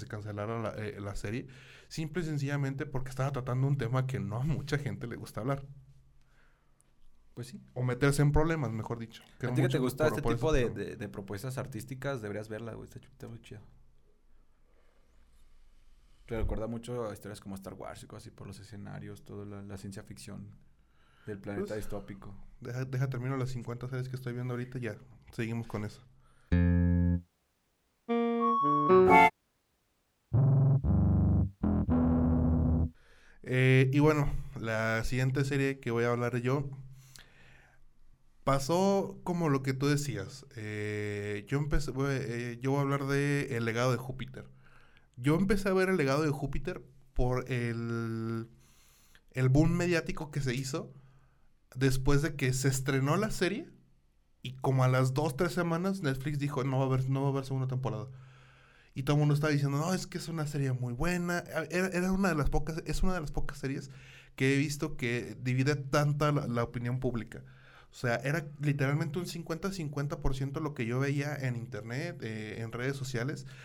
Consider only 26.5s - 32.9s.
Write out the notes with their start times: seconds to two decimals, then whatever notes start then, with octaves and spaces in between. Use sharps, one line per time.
26.52 F2
28.09 A#3
28.40 C#6
28.63 D3
28.89 F#2 B2 F#3
29.07 A#1 C#4 A4 F5 F#5 C#6
30.34 A#2 C#3
30.84 D2 G2
31.63 E1 G#3 D4
31.88 F1 D#2 C3 B3